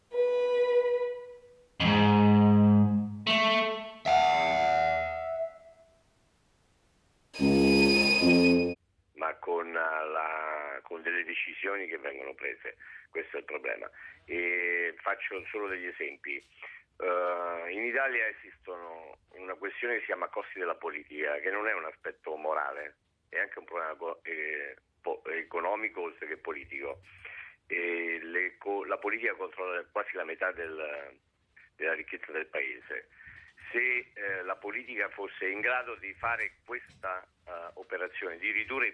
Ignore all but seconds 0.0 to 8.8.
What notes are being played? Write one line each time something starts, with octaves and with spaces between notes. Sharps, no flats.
B4
F2 G#2
A3
E5 F#5
C#2 D#7
F2